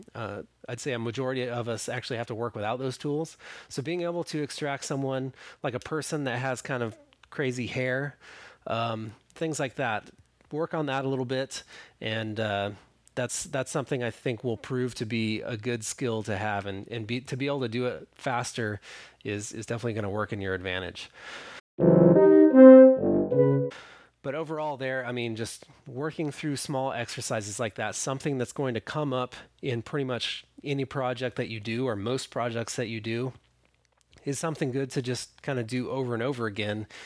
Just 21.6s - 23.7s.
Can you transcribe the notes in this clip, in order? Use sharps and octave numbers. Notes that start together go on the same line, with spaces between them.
G1 C#2 E3 F#3 F4 C5
D#4 G4
C4 C5
G1
C#3 B4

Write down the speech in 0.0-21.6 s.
uh, I'd say a majority of us actually have to work without those tools. So being able to extract someone like a person that has kind of crazy hair, um, things like that. Work on that a little bit, and uh, that's that's something I think will prove to be a good skill to have, and and be, to be able to do it faster is is definitely going to work in your advantage.